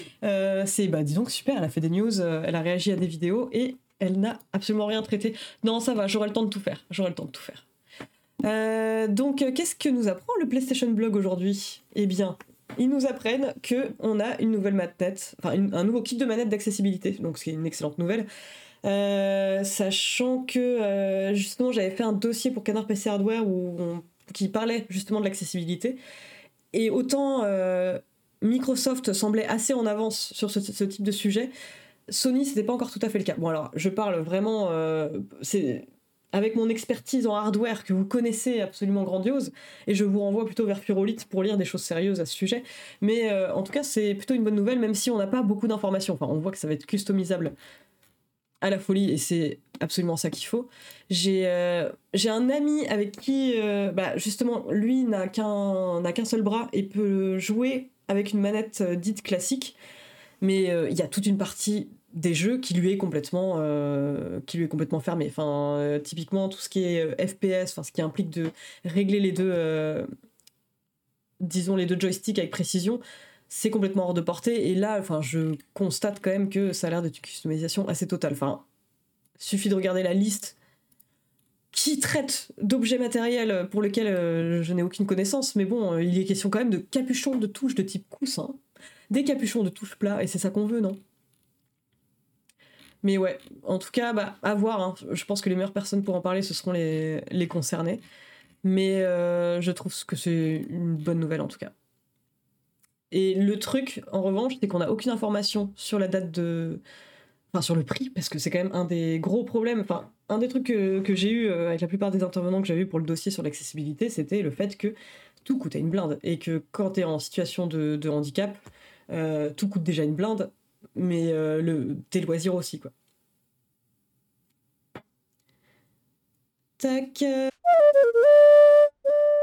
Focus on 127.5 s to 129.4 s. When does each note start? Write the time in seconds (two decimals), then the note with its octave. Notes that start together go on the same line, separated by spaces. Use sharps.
127.65 F5
127.74 E5
127.80 D5
127.94 C#5
128.04 A#4
128.14 A#4
128.23 D5
129.05 C#5
129.10 D5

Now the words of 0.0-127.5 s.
euh, c'est bah disons que super, elle a fait des news, elle a réagi à des vidéos et elle n'a absolument rien traité. Non, ça va, j'aurai le temps de tout faire. J'aurai le temps de tout faire. donc, qu'est-ce que nous apprend le PlayStation Blog aujourd'hui? Eh bien, ils nous apprennent que on a une nouvelle manette, enfin un nouveau kit de manette d'accessibilité, donc c'est une excellente nouvelle. Euh, sachant que euh, justement j'avais fait un dossier pour Canard PC Hardware qui parlait justement de l'accessibilité. Et autant euh, Microsoft semblait assez en avance sur ce, type de sujet, Sony c'était pas encore tout à fait le cas. Bon alors je parle vraiment, avec mon expertise en hardware que vous connaissez absolument grandiose, et je vous renvoie plutôt vers Furolite pour lire des choses sérieuses à ce sujet. Mais en tout cas, c'est plutôt une bonne nouvelle, même si on n'a pas beaucoup d'informations. Enfin, on voit que ça va être customisable à la folie et c'est absolument ça qu'il faut. J'ai euh, un ami avec qui, euh, bah, justement, lui n'a qu'un seul bras et peut jouer avec une manette euh, dite classique, mais il y a toute une partie des jeux qui lui est complètement qui lui est complètement fermée. Enfin, typiquement tout ce qui est FPS, enfin ce qui implique de régler les deux disons les deux joysticks avec précision c'est complètement hors de portée. Et là, enfin, je constate quand même que ça a l'air d'être une customisation assez totale. Enfin, suffit de regarder la liste qui traite d'objets matériels pour lesquels euh, je n'ai aucune connaissance, mais bon, euh, il est question quand même de capuchons de touches de type coussin, des capuchons de touches plats, et c'est ça qu'on veut, non? Mais ouais, en tout cas, bah, à voir. Hein. Je pense que les meilleures personnes pour en parler, ce seront les, les concernés. Mais euh, je trouve que c'est une bonne nouvelle en tout cas. Et le truc, en revanche, c'est qu'on n'a aucune information sur la date de. Enfin, sur le prix, parce que c'est quand même un des gros problèmes. Enfin, un des trucs que, j'ai eu euh, avec la plupart des intervenants que j'avais eu pour le dossier sur l'accessibilité, c'était le fait que tout coûtait une blinde. Et que quand tu es en situation de, handicap, euh, tout coûte déjà une blinde, mais euh, le, tes loisirs aussi, quoi. Tac,